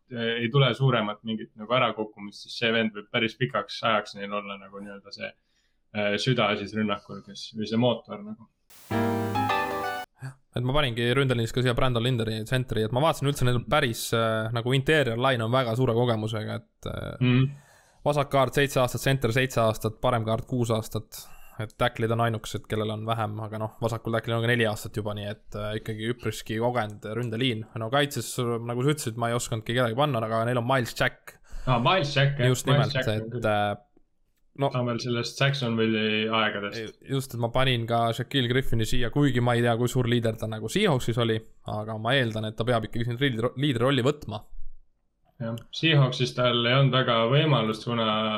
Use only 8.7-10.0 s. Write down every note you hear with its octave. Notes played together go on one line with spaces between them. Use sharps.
G#2 G3 A#3 E4
C4 G#5
D#2 D4 G4 B4 G5 A5 D#6
D5
F#5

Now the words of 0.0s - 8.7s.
eh, ei tule suuremat mingit nagu ärakukkumist, siis see vend võib päris pikaks ajaks neil olla nagu nii-öelda see äh, süda siis rünnakul, kes, või see mootor nagu